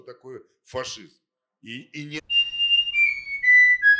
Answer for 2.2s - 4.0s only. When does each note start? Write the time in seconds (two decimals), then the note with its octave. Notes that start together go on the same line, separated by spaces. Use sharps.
2.30 F7
2.93 D7
3.06 C#7
3.43 B6
3.82 G#6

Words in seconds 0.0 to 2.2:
такое фашизм. И, и не